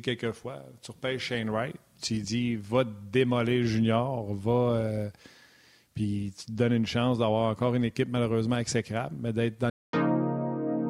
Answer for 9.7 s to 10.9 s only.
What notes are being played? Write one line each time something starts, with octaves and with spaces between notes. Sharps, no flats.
C#3 F3 A#3 D#4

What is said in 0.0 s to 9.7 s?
quelques fois. Tu repêches Shane Wright, tu dis va démolir Junior, va. Euh, puis tu te donnes une chance d'avoir encore une équipe malheureusement exécrable, mais d'être dans